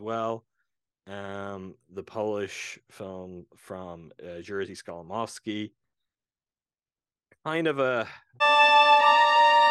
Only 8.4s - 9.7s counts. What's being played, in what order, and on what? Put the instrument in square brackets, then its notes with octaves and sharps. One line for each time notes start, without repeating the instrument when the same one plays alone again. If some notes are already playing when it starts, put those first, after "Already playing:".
Already playing: [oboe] D5 [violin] A5
[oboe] D5 [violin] A#5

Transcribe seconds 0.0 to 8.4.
well. Um, the Polish film from uh, Jerzy Skolimowski, kind of a